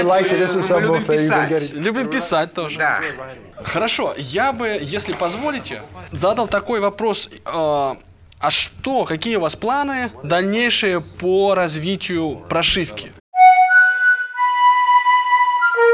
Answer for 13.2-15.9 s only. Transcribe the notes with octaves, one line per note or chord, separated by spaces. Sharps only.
F#5
F#6
B5
F6
A#4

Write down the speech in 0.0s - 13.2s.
Мы- любим писать. Любим тоже. Да. Хорошо, я бы, если позволите, задал такой вопрос. э, а что, какие у вас планы дальнейшие по развитию прошивки?